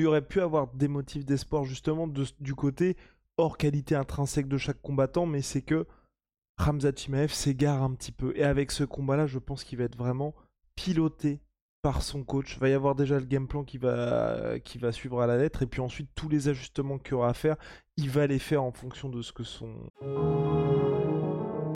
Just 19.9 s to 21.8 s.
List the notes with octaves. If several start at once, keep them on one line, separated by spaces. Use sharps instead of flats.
C#3 G#4
D#2
C#3
D#2
C#3
F#3
D#3
D#3
F#3
A3
D#3